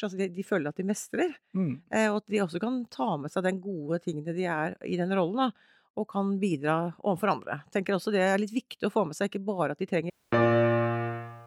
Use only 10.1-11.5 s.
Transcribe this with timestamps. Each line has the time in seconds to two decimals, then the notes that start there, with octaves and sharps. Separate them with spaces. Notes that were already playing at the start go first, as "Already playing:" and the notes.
10.32 A#2 D5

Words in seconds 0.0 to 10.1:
altså De, de føler at de mestrer. Mm. Eh, og at de også kan ta med seg den gode tingene de er i den rollen. da og kan bidra overfor andre. Tenker også Det er litt viktig å få med seg ikke bare at de trenger